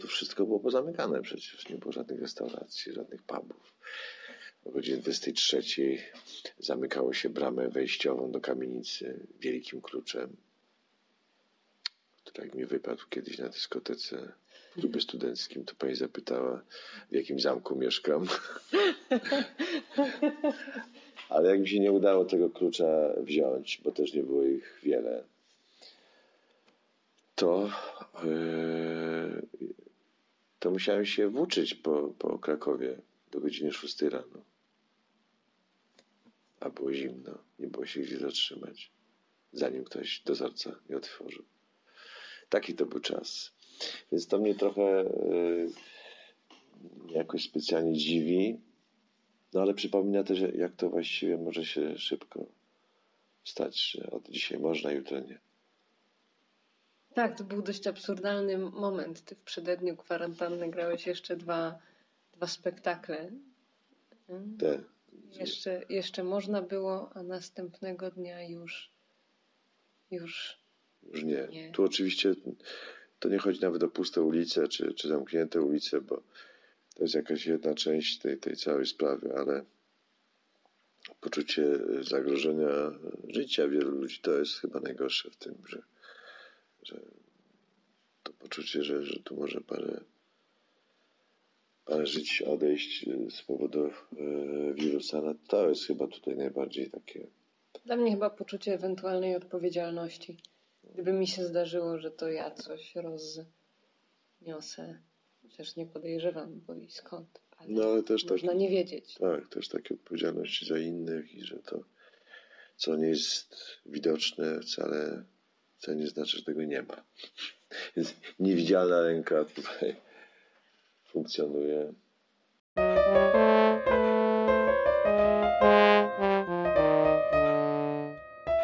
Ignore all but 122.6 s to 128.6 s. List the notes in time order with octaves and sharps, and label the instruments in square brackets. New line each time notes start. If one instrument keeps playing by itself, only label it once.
[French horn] F#3 [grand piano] D#5
[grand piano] D5
[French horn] G3
[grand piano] C#5
[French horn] A3 [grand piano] C5
[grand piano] C5
[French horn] A3 [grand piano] B4
[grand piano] C5
C#5
D5
[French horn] G#3 [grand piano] D#5
[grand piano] D#5
E5
F5
[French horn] G#3 [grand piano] C5
[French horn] G3
F3
[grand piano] D#5
[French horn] D#3 [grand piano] D5
[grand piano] D#5
[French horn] D3 [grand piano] D#5
[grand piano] E5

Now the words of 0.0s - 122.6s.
tu wszystko było pozamykane przecież. Nie było żadnych restauracji, żadnych pubów. O godzinie 23 zamykało się bramę wejściową do kamienicy wielkim kluczem, który jak mi wypadł kiedyś na dyskotece klubie studenckim, to pani zapytała, w jakim zamku mieszkam. Ale jak mi się nie udało tego klucza wziąć, bo też nie było ich wiele, to, yy, to musiałem się włóczyć po, po Krakowie do godziny 6 rano. A było zimno, nie było się gdzie zatrzymać, zanim ktoś dozorca nie otworzył. Taki to był czas. Więc to mnie trochę yy, jakoś specjalnie dziwi, no ale przypomina też, jak to właściwie może się szybko stać, że od dzisiaj można, jutro nie. Tak, to był dość absurdalny moment. Ty w przededniu kwarantanny grałeś jeszcze dwa, dwa spektakle. Te. Jeszcze, jeszcze można było, a następnego dnia już już, już nie. nie. Tu oczywiście to nie chodzi nawet o puste ulice czy, czy zamknięte ulice, bo to jest jakaś jedna część tej, tej całej sprawy, ale poczucie zagrożenia życia wielu ludzi to jest chyba najgorsze w tym, że, że to poczucie, że, że tu może parę, parę żyć odejść z powodu e, wirusa, no to jest chyba tutaj najbardziej takie. Dla mnie chyba poczucie ewentualnej odpowiedzialności. Gdyby mi się zdarzyło, że to ja coś rozniosę, Chociaż nie podejrzewam, bo i skąd. Ale no ale też można tak, nie wiedzieć. Tak, też takie odpowiedzialności za innych i że to, co nie jest widoczne, wcale, wcale nie znaczy, że tego nie ma. Więc niewidzialna ręka tutaj funkcjonuje.